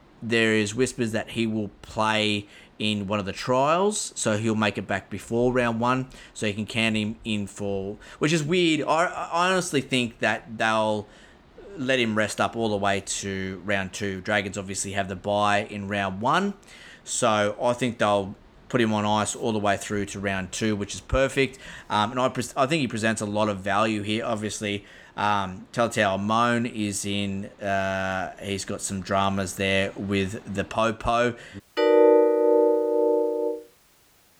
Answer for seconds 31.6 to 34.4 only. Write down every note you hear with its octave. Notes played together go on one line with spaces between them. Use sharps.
D#4 F#4 A#4 B4 D5 A5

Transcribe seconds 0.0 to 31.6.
there is whispers that he will play in one of the trials, so he'll make it back before round one, so you can count him in for, which is weird. I, I honestly think that they'll let him rest up all the way to round two. Dragons obviously have the bye in round one, so I think they'll put him on ice all the way through to round two, which is perfect. Um, and I, pres- I think he presents a lot of value here. Obviously, um, Talatau Amone is in. Uh, he's got some dramas there with the Popo, uh,